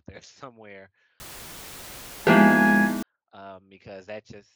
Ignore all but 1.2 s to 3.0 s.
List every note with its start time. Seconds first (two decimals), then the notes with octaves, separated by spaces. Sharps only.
2.27 F3 G#3 A#3 B3 D#4 E4 G4 G#5